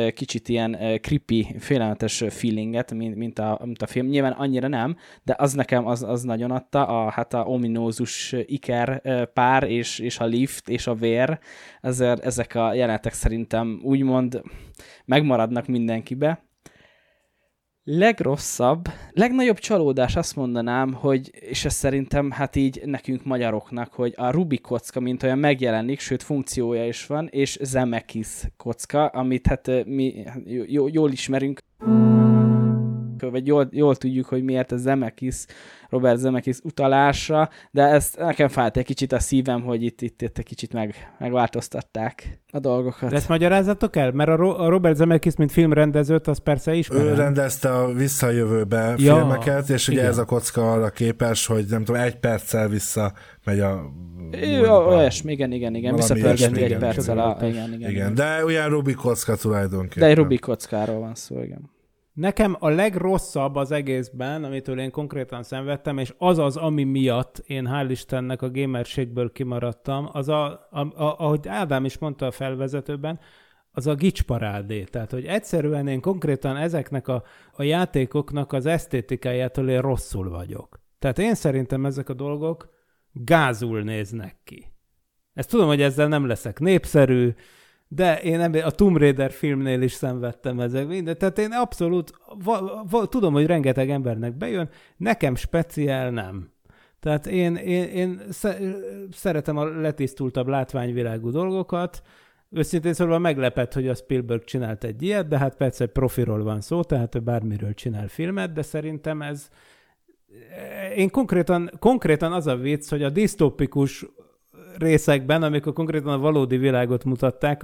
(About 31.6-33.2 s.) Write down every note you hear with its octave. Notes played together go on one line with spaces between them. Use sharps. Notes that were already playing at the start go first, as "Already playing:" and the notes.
B2 A3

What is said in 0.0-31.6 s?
kicsit ilyen creepy, félelmetes feelinget, mint, mint, a, mint a film. Nyilván annyira nem, de az nekem az, az nagyon adta, a, hát a ominózus iker pár, és, és a lift, és a vér, ezért ezek a jelenetek szerintem úgymond megmaradnak mindenkibe. Legrosszabb, legnagyobb csalódás azt mondanám, hogy, és ez szerintem hát így nekünk magyaroknak, hogy a Rubik kocka, mint olyan megjelenik, sőt funkciója is van, és Zemeckis kocka, amit hát mi jól ismerünk,